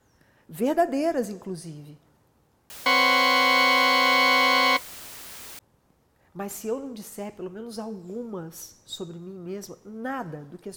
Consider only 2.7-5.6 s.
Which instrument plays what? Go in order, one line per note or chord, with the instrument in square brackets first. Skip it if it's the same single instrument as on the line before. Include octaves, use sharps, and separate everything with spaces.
[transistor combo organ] C4 B4 C#5 F#5 C6 C#6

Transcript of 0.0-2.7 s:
Verdadeiras, inclusive.